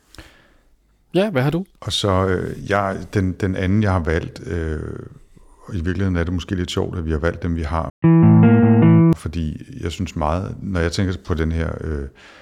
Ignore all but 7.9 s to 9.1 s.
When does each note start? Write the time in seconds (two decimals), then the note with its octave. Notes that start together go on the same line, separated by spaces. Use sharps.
8.04 E3
8.23 A2
8.43 A#3
8.62 A2
8.82 E3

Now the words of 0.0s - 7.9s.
Ja, hvad har du? Og så, øh, jeg, den, den anden, jeg har valgt, øh, og i virkeligheden er det måske lidt sjovt, at vi har valgt dem, vi har,